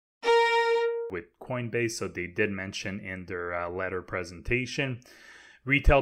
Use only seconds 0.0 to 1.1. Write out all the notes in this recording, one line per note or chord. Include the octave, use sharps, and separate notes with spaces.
A#4